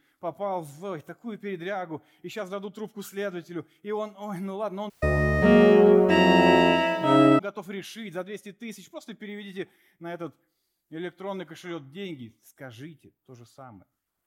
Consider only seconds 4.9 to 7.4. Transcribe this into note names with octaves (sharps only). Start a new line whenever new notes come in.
D2 D#5
F#3 G#3 A#3
F2 E4 A#5
C#3 D#4 E5